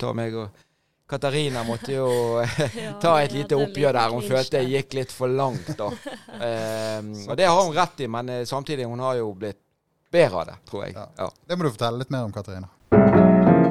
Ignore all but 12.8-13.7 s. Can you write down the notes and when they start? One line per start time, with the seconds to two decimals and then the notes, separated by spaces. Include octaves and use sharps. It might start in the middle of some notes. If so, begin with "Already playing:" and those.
12.92 C2 A2 C3 G3 G#3
13.13 B1 F#3 G#3 E5
13.46 C#3 E3 F3 A#3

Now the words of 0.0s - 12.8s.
ta meg og Katarina måtte jo ta et lite oppgjør der. Hun følte det gikk litt for langt, da. Um, og det har hun rett i, men eh, samtidig hun har jo blitt bedre av det, tror jeg. Ja. Det må du fortelle litt mer om, Katarina.